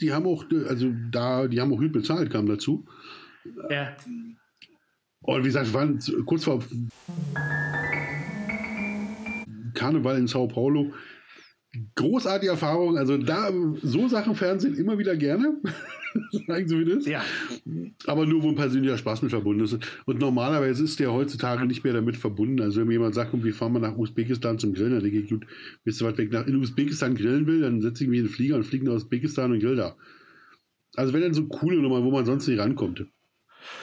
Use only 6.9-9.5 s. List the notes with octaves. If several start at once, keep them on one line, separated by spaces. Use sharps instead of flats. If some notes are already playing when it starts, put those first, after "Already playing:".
F3
D3
C#3
D3 G#6
A6
A6
B6
D3 C#7
C#3
D3
F3
A3
G#3
A3 C#7
C#7
G#3 D7
A3
D7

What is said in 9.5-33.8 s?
Karneval in Sao Paulo. Großartige Erfahrung. Also da so Sachen Fernsehen immer wieder gerne. Sagen Sie wie das? Ja. Aber nur, wo ein persönlicher Spaß mit verbunden ist. Und normalerweise ist der heutzutage nicht mehr damit verbunden. Also wenn mir jemand sagt, wir fahren mal nach Usbekistan zum Grillen, dann denke ich, gut, wisst ihr was, wenn ich nach, in Usbekistan grillen will, dann setze ich mich in den Flieger und fliege nach Usbekistan und grill da. Also wenn dann so coole Nummern, wo man sonst nicht rankommt.